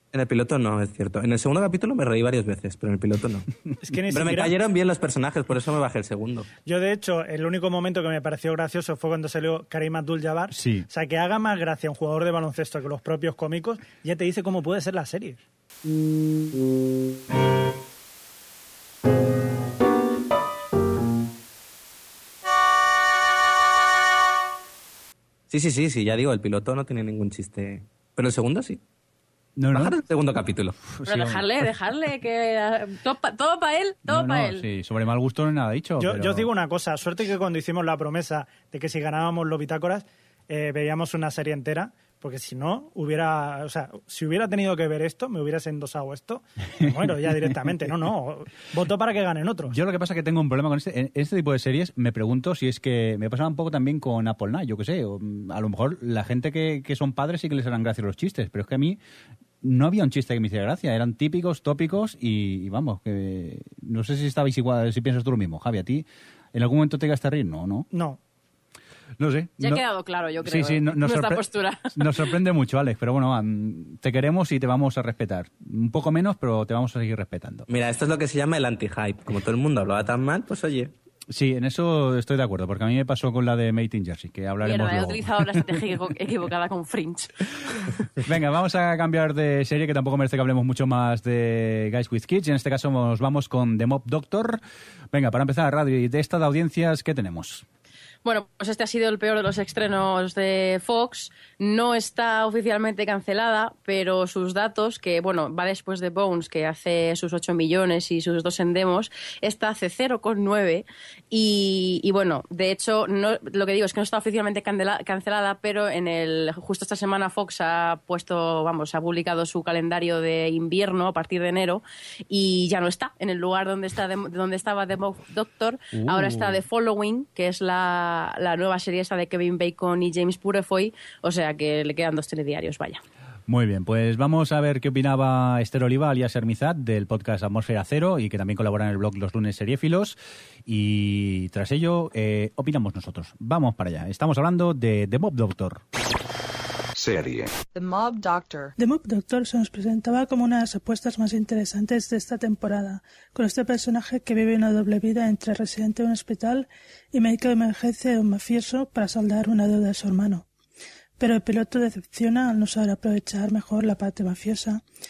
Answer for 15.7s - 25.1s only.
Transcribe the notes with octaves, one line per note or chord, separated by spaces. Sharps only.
D#3
C3
G2 C3 A#4
G#1 B2 G#4 C5
A#3 B3 D4 F#4 G4
D5 B5 D#6
F#1 G4
A#2
F#4 D5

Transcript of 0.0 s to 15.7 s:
En el piloto no, es cierto. En el segundo capítulo me reí varias veces, pero en el piloto no. Es que ni Pero me cayeron bien los personajes, por eso me bajé el segundo. Yo, de hecho, el único momento que me pareció gracioso fue cuando salió Karim Abdul-Jabbar. Sí. O sea, que haga más gracia un jugador de baloncesto que los propios cómicos, ya te dice cómo puede ser la serie.